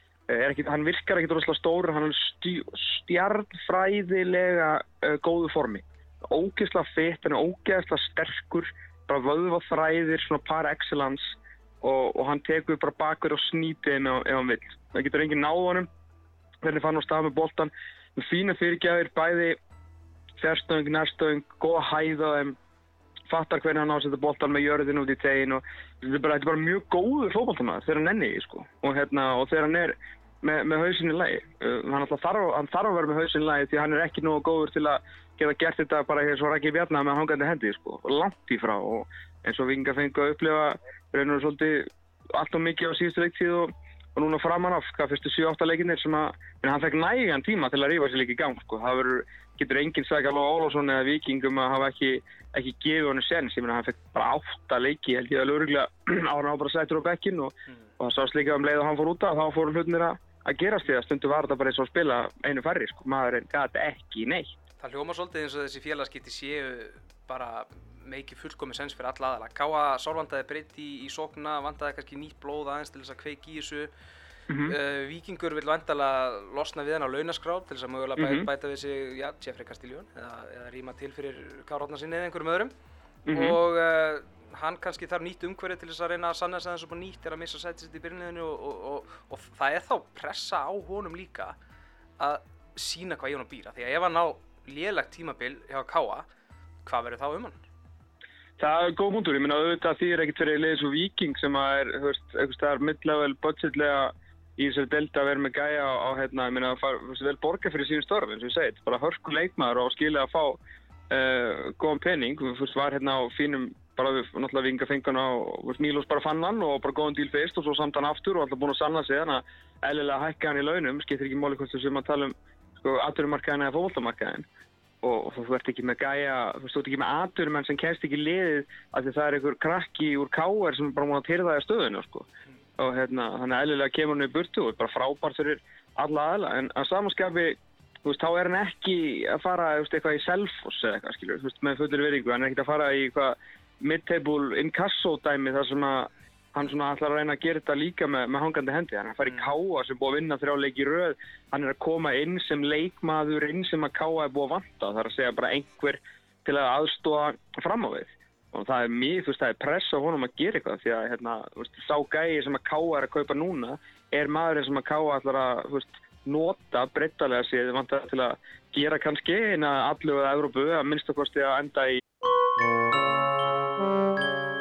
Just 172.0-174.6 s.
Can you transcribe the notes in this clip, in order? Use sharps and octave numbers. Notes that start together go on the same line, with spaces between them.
B4 C6 C#6
A#2 A6 C#7
C#3 E6 F7
G7
G3
C#3 G#6 G7